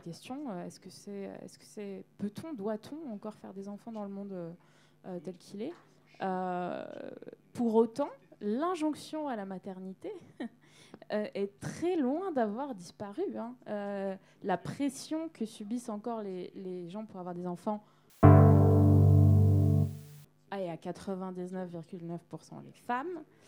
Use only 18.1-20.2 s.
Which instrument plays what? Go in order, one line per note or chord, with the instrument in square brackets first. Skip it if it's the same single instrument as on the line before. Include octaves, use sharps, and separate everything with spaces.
[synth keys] G2 D3 A3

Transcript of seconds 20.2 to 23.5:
est à 99,9% les femmes